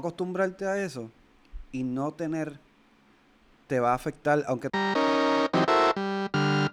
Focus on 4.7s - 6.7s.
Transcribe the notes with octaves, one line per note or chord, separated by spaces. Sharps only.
G3 A#5
C#4 D#4 A#4
E3 F#3 C4 D#4 G4
E4 F#4 A4 A#4 C5 E5
G3
D3 G3 F6